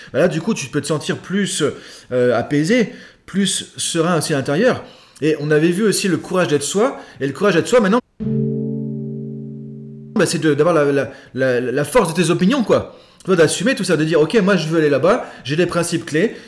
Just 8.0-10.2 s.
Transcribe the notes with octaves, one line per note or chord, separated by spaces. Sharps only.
C#3 G3 A3